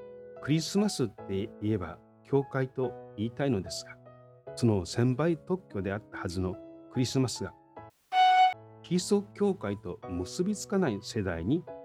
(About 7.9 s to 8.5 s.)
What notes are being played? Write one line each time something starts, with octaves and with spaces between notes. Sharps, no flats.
F#5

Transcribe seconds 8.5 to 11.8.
キリスト教会と結びつかない世代に